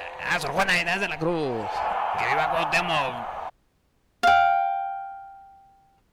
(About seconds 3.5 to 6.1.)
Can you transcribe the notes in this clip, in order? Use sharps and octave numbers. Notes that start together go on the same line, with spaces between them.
F5 G5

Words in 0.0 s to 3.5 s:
Ah, Sor Juana Inés de la Cruz. ¡Que viva Cuauhtémoc!